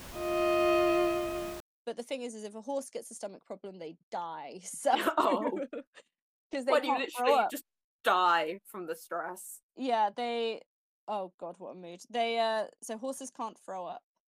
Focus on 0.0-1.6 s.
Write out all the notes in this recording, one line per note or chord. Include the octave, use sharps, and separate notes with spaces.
F4 D#5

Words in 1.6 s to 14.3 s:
but the thing is is if a horse gets a stomach problem they die so Oh. because they When you can't up. just die from the stress. yeah they oh god what a mood they uh so horses can't throw up